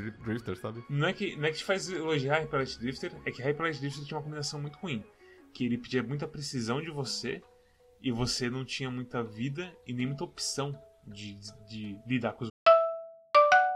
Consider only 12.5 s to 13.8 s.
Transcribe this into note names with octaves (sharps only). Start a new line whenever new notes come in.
E5 E6
D5 D6
F#5 F#6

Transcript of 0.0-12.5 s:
Drifter, sabe? Não é, que, não é que te faz elogiar Hyper Light Drifter, é que Hyper Light Drifter tinha uma combinação muito ruim. Que ele pedia muita precisão de você e você não tinha muita vida e nem muita opção de, de, lidar com os